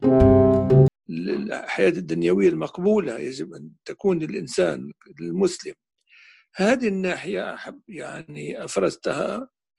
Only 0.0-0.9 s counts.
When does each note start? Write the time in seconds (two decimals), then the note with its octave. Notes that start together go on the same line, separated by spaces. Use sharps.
0.02 C3 C4 G#4
0.20 G2 F#3
0.70 D2 C#3 D#4 G4